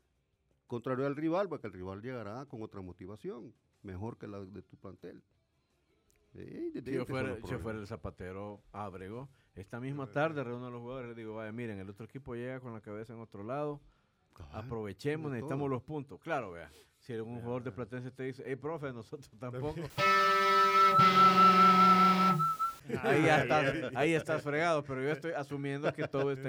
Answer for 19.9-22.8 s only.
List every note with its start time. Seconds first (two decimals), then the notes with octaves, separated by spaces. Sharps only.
19.98 G3 E6
20.99 F#3 G4